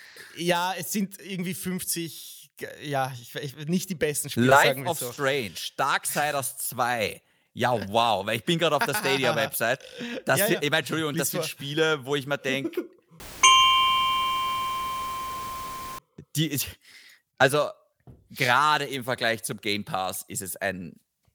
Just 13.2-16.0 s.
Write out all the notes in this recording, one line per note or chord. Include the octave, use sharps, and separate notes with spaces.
C6 C#7 D7 F7 G7